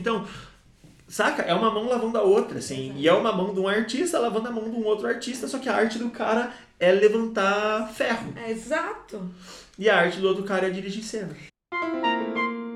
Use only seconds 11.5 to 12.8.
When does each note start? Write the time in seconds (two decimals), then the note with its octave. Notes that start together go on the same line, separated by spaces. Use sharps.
11.72 F4 C6
11.82 E4
11.94 C4
12.04 A#3 A#5
12.20 A3
12.36 A#3 C6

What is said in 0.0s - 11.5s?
Então, saca? É uma mão lavando a outra, assim. Exato. E é uma mão de um artista lavando a mão de um outro artista, só que a arte do cara é levantar ferro. É, exato. E a arte do outro cara é dirigir cena.